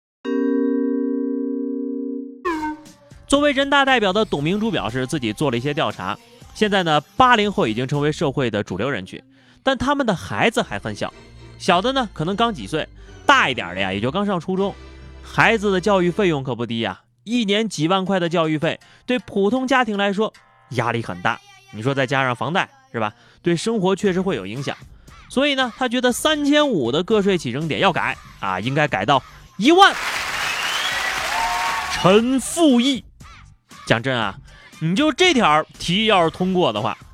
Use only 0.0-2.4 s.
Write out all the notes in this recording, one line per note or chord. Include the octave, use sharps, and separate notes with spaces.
B3 C#4 G4 A#4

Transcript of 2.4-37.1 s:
作为人大代表的董明珠表示，自己做了一些调查，现在呢，八零后已经成为社会的主流人群，但他们的孩子还很小，小的呢可能刚几岁，大一点的呀也就刚上初中，孩子的教育费用可不低呀，一年几万块的教育费，对普通家庭来说。压力很大，你说再加上房贷是吧？对生活确实会有影响，所以呢，他觉得三千五的个税起征点要改啊，应该改到一万。陈复义，讲真啊，你就这条提议要是通过的话，